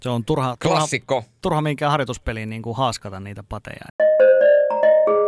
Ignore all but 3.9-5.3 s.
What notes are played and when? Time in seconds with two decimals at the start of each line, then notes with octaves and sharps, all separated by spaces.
4.00 D#5
4.20 C5
4.41 D5
4.70 A#5
4.83 D#5
5.07 G#4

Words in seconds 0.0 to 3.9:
Se on turha, Klassikko. turha, turha minkään harjoituspeliin niin kuin haaskata niitä pateja.